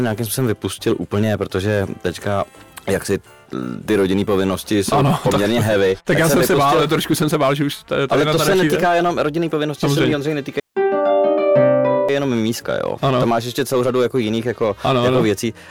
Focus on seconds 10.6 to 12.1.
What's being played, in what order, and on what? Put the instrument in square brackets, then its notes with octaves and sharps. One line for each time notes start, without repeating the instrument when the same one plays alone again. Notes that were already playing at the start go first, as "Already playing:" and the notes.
[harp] G4
D4
F5
D#4
D5
C3
B4